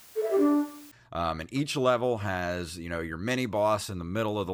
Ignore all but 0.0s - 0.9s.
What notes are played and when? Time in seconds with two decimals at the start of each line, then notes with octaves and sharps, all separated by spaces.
0.16 A4
0.23 E5
0.31 G4
0.38 D4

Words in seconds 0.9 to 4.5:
Um, and each level has, you know, your mini boss in the middle of the